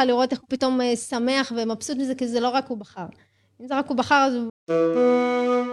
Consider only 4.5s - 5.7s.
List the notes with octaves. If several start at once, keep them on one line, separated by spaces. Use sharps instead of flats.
E3
B3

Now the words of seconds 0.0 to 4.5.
לראות איך הוא פתאום אה, שמח ומבסוט מזה, כי זה לא רק הוא בחר. אם זה רק הוא בחר, אז